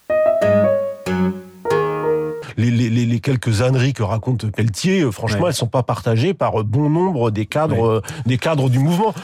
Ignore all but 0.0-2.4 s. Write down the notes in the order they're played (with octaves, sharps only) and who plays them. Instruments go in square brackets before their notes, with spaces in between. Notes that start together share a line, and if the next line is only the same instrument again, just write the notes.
[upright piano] D#5
E5
[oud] G#2 G#3 [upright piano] D#5
[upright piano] C#5
[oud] F#2 F#3
[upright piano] A#4
[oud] D#2 D#3 [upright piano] G#4
[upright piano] A#4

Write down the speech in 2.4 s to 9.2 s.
les, les, quelques âneries que raconte Pelletier, euh, franchement, Ouais. elles sont pas partagées par euh, bon nombre des cadres, euh, des cadres du mouvement.